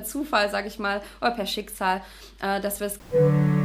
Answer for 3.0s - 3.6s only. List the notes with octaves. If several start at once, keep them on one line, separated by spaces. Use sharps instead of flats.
D3 F#3 B4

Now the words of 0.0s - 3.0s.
Zufall, sage ich mal, oder per Schicksal, äh, dass wir es